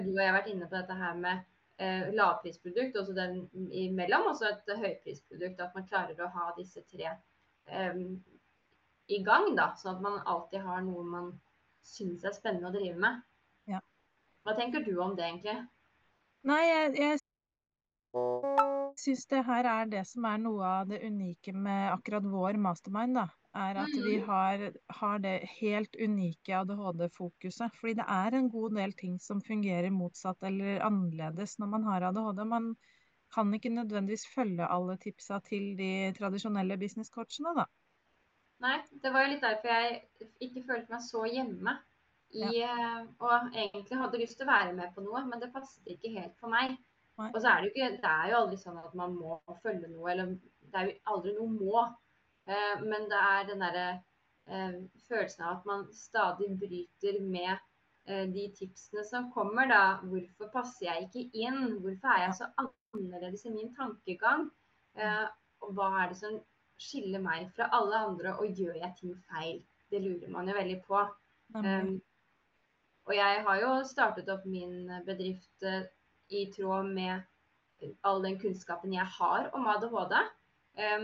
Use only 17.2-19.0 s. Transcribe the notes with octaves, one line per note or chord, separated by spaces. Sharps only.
B2
C#4
A5 E6